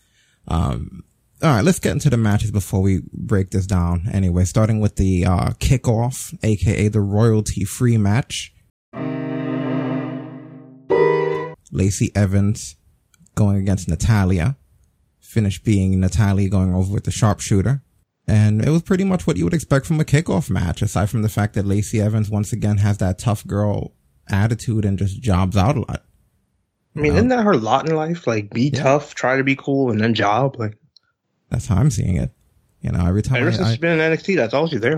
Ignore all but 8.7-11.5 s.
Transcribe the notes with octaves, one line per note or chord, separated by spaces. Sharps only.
C3 D#3
D#3 G4 G#4 A#4 B4